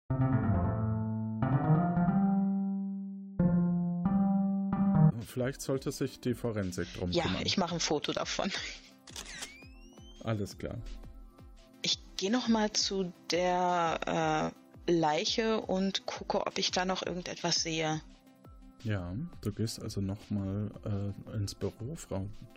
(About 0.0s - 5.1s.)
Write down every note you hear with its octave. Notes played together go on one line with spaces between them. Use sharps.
C3
C3
A2
G2
F2
A2
C3
D3
D#3
F3
F3
G3
F3
G3
G3
D#3